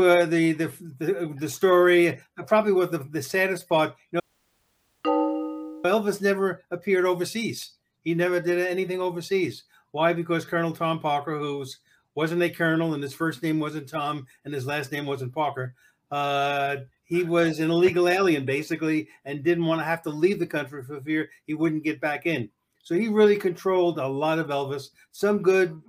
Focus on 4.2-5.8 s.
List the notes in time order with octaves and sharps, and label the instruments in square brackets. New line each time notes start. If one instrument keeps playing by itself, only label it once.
[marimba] D#4 B4 C#5 G5 A5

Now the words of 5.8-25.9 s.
know, Elvis never appeared overseas. He never did anything overseas. Why? Because Colonel Tom Parker, who's wasn't a colonel, and his first name wasn't Tom, and his last name wasn't Parker. Uh, he was an illegal alien, basically, and didn't want to have to leave the country for fear he wouldn't get back in. So he really controlled a lot of Elvis, some good,